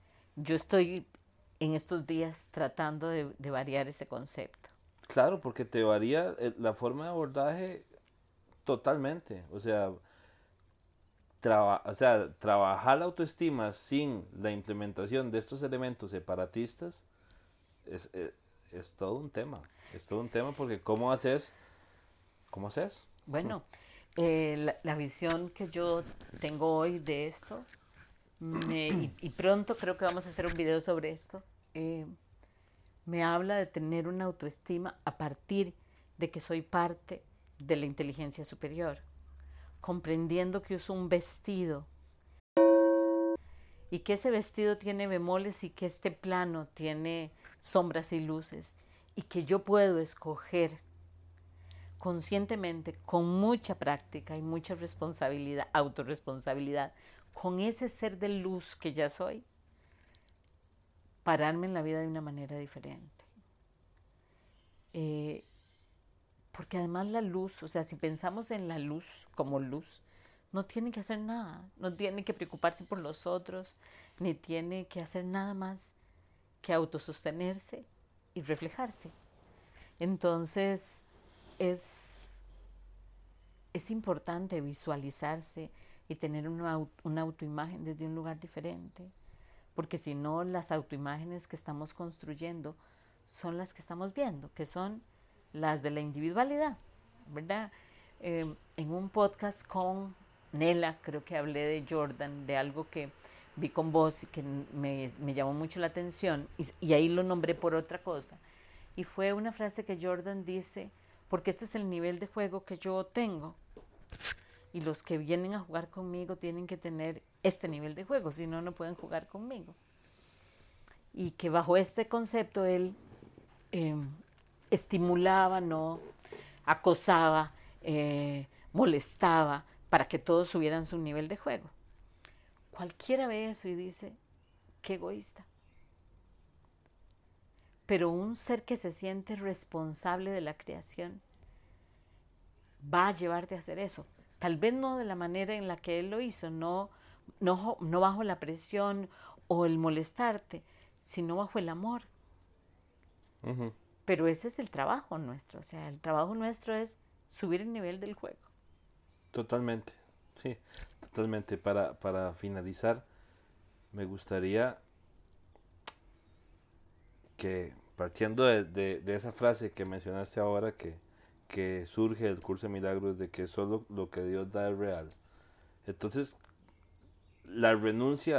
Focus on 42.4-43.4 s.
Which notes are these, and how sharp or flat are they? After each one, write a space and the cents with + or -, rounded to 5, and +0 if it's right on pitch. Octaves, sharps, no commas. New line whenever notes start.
E4 +20 C#5 -25